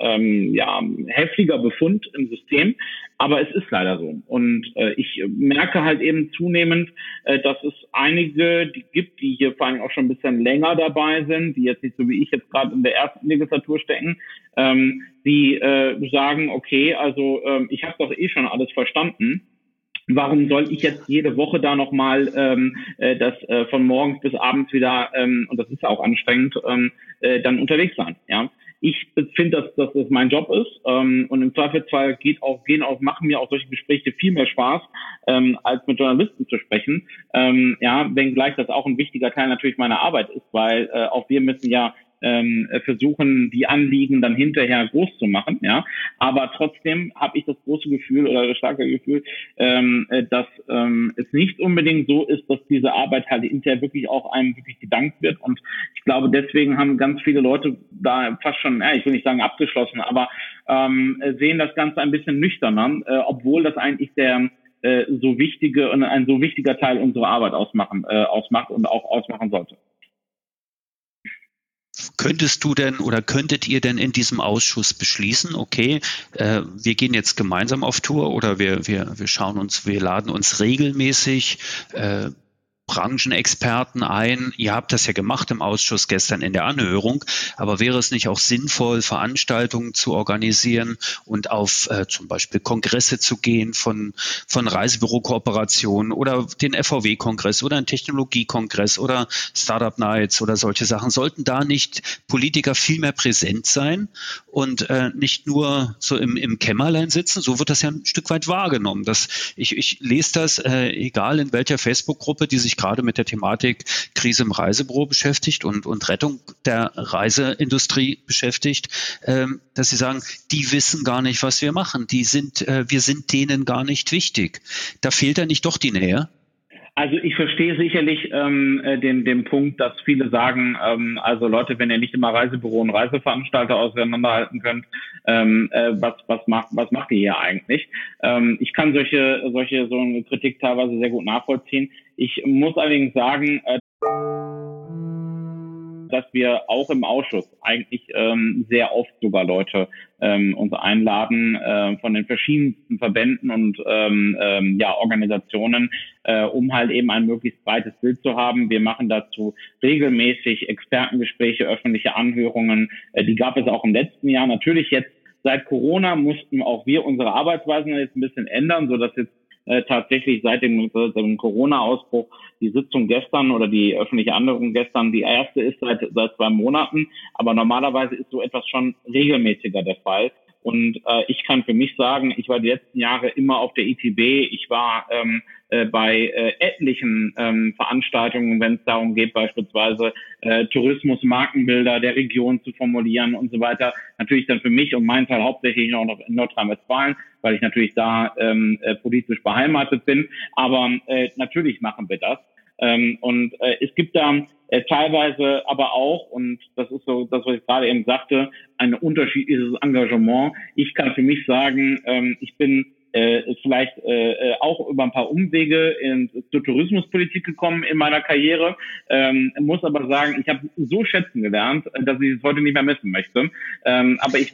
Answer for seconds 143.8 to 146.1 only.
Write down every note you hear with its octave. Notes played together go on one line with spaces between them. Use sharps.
D3 A4 E5 G5
E3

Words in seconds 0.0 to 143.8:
ähm, ja, heftiger Befund im System, aber es ist leider so. Und äh, ich merke halt eben zunehmend, äh, dass es einige die gibt, die hier vor allem auch schon ein bisschen länger dabei sind, die jetzt nicht so wie ich jetzt gerade in der ersten Legislatur stecken, ähm, die äh, sagen, okay, also ähm, ich habe doch eh schon alles verstanden Warum soll ich jetzt jede Woche da nochmal ähm, äh, das äh, von morgens bis abends wieder, ähm, und das ist ja auch anstrengend, ähm, äh, dann unterwegs sein? Ja, ich finde, dass, dass das mein Job ist ähm, und im Zweifelsfall geht auch, gehen auch, machen mir auch solche Gespräche viel mehr Spaß, ähm, als mit Journalisten zu sprechen. Ähm, ja, wenngleich das auch ein wichtiger Teil natürlich meiner Arbeit ist, weil äh, auch wir müssen ja ähm, versuchen, die Anliegen dann hinterher groß zu machen. Ja, aber trotzdem habe ich das große Gefühl oder das starke Gefühl, ähm, äh, dass ähm, es nicht unbedingt so ist, dass diese Arbeit halt hinterher wirklich auch einem wirklich gedankt wird. Und ich glaube, deswegen haben ganz viele Leute da fast schon, ja, ich will nicht sagen abgeschlossen, aber ähm, sehen das Ganze ein bisschen nüchterner, äh, obwohl das eigentlich der äh, so wichtige und ein so wichtiger Teil unserer Arbeit ausmachen, äh, ausmacht und auch ausmachen sollte. Könntest du denn oder könntet ihr denn in diesem Ausschuss beschließen, okay, äh, wir gehen jetzt gemeinsam auf Tour oder wir, wir, wir schauen uns, wir laden uns regelmäßig äh, Branchenexperten ein. Ihr habt das ja gemacht im Ausschuss gestern in der Anhörung, aber wäre es nicht auch sinnvoll, Veranstaltungen zu organisieren und auf äh, zum Beispiel Kongresse zu gehen von, von Reisebürokooperationen oder den FVW-Kongress oder einen Technologiekongress oder Startup Nights oder solche Sachen? Sollten da nicht Politiker viel mehr präsent sein und äh, nicht nur so im, im Kämmerlein sitzen? So wird das ja ein Stück weit wahrgenommen. Das, ich, ich lese das, äh, egal in welcher Facebook-Gruppe, die sich gerade mit der Thematik Krise im Reisebüro beschäftigt und, und Rettung der Reiseindustrie beschäftigt, ähm, dass sie sagen, die wissen gar nicht, was wir machen. Die sind, äh, wir sind denen gar nicht wichtig. Da fehlt ja nicht doch die Nähe. Also ich verstehe sicherlich ähm, äh, den, den Punkt, dass viele sagen, ähm, also Leute, wenn ihr nicht immer Reisebüro und Reiseveranstalter auseinanderhalten könnt, ähm, äh, was, was, macht, was macht ihr hier eigentlich? Ähm, ich kann solche, solche so eine Kritik teilweise sehr gut nachvollziehen. Ich muss allerdings sagen, äh,